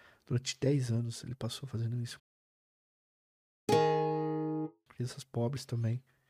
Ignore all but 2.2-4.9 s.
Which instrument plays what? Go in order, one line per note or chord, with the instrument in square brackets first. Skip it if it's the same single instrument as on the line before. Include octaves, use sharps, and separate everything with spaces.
[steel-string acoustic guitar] D#3 G#4